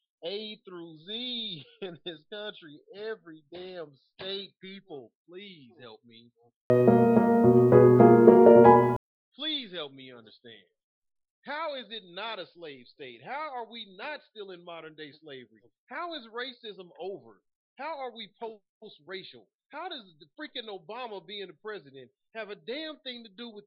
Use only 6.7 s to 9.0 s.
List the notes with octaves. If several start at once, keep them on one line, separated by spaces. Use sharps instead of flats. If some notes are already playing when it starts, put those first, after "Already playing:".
Already playing: B2 B4 D#5
A#3
A#3
B2
B2 G#4 B4
A#3 F4 G#4
A#3 F#4 A#4
A#4 D5
B2
G#5 B5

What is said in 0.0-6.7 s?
A through Z in this country, every damn state people, please help me.